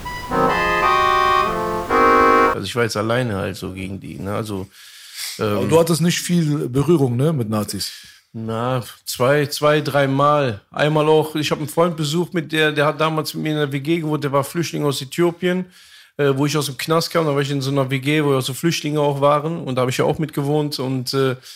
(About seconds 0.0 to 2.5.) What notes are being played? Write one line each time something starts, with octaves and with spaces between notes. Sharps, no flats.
B5
D#3 F#3 B3 C4
F3 G#4 D#5 A5 B5 C6
F#4 G4 D#5 C6 D6 D#6
F3 A3
B3 C4 D#4 F#4 G#4 A#4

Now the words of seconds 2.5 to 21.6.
Also ich war jetzt alleine halt so gegen die. Ne? Also Aber du hattest nicht viel Berührung ne, mit Nazis. na, zwei, zwei, dreimal. Einmal auch, ich habe einen Freund besucht, mit der, der hat damals mit mir in der WG gewohnt, der war Flüchtling aus Äthiopien, äh, wo ich aus dem Knast kam, da war ich in so einer WG, wo ja so Flüchtlinge auch waren und da habe ich ja auch mit gewohnt und äh,